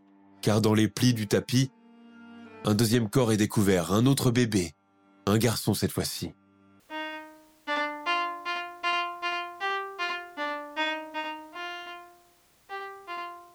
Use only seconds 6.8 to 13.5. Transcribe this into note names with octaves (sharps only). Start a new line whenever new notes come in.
D#4
D4
F4
F4
F4
F4
G4
F4
D4
D#4
D#4
F4
G4
F4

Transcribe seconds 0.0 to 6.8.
car dans les plis du tapis, un deuxième corps est découvert, un autre bébé, un garçon cette fois-ci.